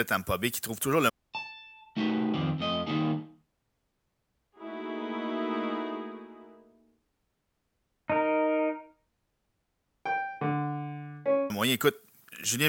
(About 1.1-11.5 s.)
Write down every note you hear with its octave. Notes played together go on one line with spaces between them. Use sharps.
A5
A3 D#4 F#4 G4 B4
F2 D#3 C4 D5
F2 A3 D#5
D#3 F#3 G3 A#3 D#4 G#4
A3 A#3 D#4 E4 F#4 G#4
D#4 A#4
G5
D3
C#4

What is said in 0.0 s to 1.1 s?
Tampa Bay qui trouve toujours le